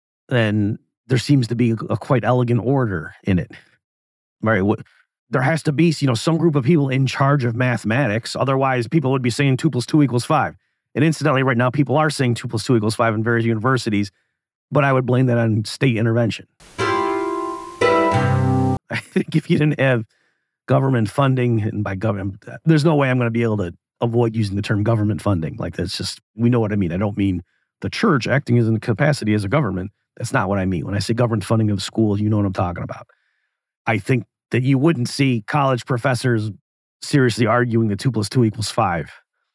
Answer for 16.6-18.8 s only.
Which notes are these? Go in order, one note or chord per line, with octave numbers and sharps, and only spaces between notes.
E4 F4 G4
G3 E4 B4
G2 C3